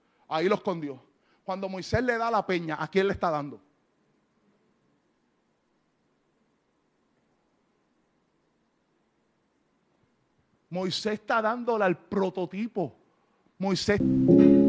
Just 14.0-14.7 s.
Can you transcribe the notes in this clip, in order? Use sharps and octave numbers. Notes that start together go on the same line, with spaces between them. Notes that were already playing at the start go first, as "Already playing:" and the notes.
Already playing: C3 G3 C4 E4
F3 G#3 C#4